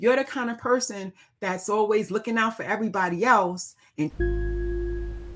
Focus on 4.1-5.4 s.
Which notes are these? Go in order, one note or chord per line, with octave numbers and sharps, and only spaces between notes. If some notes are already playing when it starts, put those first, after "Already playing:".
G#1 F4 G#6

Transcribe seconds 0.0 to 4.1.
you're the kind of person that's always looking out for everybody else and